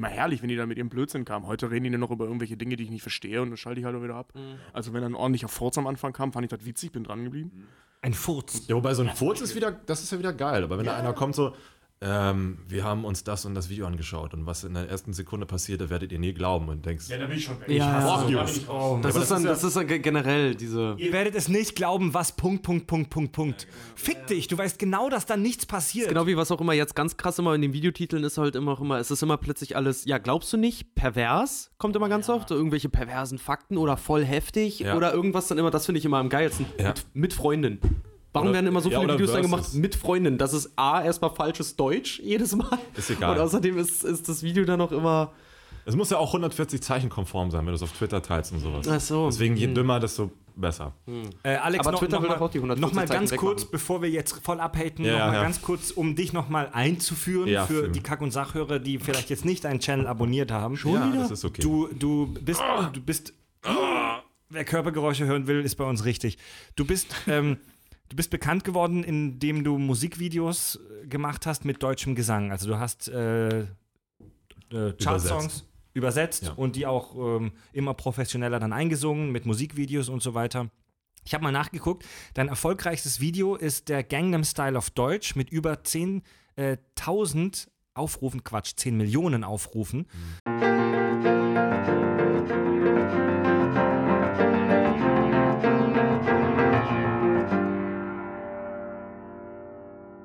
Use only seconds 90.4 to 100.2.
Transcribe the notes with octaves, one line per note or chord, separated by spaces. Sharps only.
A#2
A#3 G4
A#2
A#3 G4
A#2
F3 A#3 F4
A#2
F3 A#3 F4
G2
D3 F3 A#3
G2
D3 F3 A#3
F2
F3 A#3
F2
F3 A#3
G2
F3 C4
G2
F3 C4
F1
F2 C3 G3 C4
F1
F2 C3 G3 C4
G2
G3 A#3 D4 G4
G2
G3 A#3 D4 G4
D2
C3 F3 C4
D2
C3 F3 C4
D2
C3 A#3
D2
C3 A#3
G1
F2 C3 A#3 G4
G1
F2 C3 A#3 G4
A#1
A#2 F3
A#1
A#2 F3
G2
G3 D4 F4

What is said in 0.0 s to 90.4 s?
immer herrlich, wenn die da mit ihrem Blödsinn kamen. Heute reden die nur noch über irgendwelche Dinge, die ich nicht verstehe und dann schalte ich halt auch wieder ab. Mhm. Also wenn dann ein ordentlicher Furz am Anfang kam, fand ich das witzig, bin dran geblieben. Ein Furz. Ja, wobei so ein Furz ist wieder, das ist ja wieder geil. Aber wenn ja. da einer kommt so, ähm, wir haben uns das und das Video angeschaut und was in der ersten Sekunde passiert, da werdet ihr nie glauben und denkst, ja, da bin ich schon weg. Ja, ja. Oh, das, ist dann, das ist dann generell diese. Ihr werdet es nicht glauben, was Punkt, Punkt, Punkt, Punkt, Punkt. Ja, genau. Fick dich, du weißt genau, dass da nichts passiert. Genau wie was auch immer jetzt ganz krass immer in den Videotiteln ist halt immer auch immer, es ist immer plötzlich alles, ja, glaubst du nicht, pervers, kommt immer ganz oft, so irgendwelche perversen Fakten oder voll heftig oder irgendwas dann immer, das finde ich immer am geilsten. Mit, mit Freundin. Warum oder, werden immer so viele ja, Videos dann gemacht mit Freunden? Das ist A, erstmal falsches Deutsch jedes Mal. Ist egal. Und außerdem ist, ist das Video dann auch immer. Es muss ja auch 140 Zeichen konform sein, wenn du es auf Twitter teilst und sowas. Ach so. Deswegen je hm. dümmer, desto besser. Hm. Äh, Alex, Aber noch, Twitter noch will mal, auch die 140 noch mal ganz Zeichen kurz, wegmachen. bevor wir jetzt voll abhaten, ja, noch mal ja. ganz kurz, um dich noch mal einzuführen ja, für die Kack- und Sachhörer, die vielleicht jetzt nicht deinen Channel abonniert haben. Schon ja, wieder? das ist okay. Du, du bist, du bist, wer Körpergeräusche hören will, ist bei uns richtig. Du bist, ähm, Du bist bekannt geworden, indem du Musikvideos äh, gemacht hast mit deutschem Gesang. Also du hast äh, äh, Chartsongs übersetzt, übersetzt ja. und die auch ähm, immer professioneller dann eingesungen mit Musikvideos und so weiter. Ich habe mal nachgeguckt, dein erfolgreichstes Video ist der Gangnam Style auf Deutsch mit über 10.000 äh, Aufrufen, Quatsch, 10 Millionen Aufrufen, mhm.